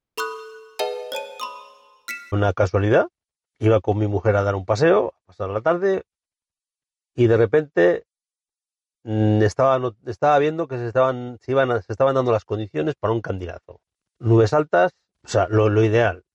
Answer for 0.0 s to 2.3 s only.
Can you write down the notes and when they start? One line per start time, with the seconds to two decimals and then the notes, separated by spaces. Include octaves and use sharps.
0.18 A4 B5 C#6 D#6 F#6
0.79 G#4 B4 D#5 F#5 A5
1.12 C5 C#5 A5 D#7
1.40 B5 C6 D#6
2.08 F6 B6 C#7 E7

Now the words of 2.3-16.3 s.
una casualidad. Iba con mi mujer a dar un paseo, a pasar la tarde, y de repente mm, estaba, estaba viendo que se estaban, se, iban, se estaban dando las condiciones para un candilazo. Nubes altas, o sea, lo, ideal.